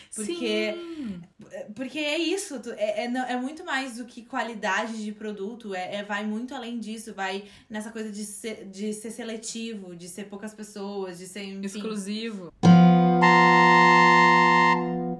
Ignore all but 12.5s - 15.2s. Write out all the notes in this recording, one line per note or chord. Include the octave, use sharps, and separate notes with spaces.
F3 B3
A5 A#5 C6